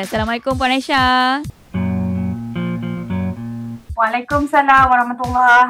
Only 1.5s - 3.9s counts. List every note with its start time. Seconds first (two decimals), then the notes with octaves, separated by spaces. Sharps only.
1.74 F#2 A#2 F#3
2.15 A#2
2.56 A#2 F3
2.83 F3
2.97 A#2
3.10 F#2 F#3
3.37 A#2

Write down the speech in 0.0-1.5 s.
Assalamualaikum Puan Aisyah.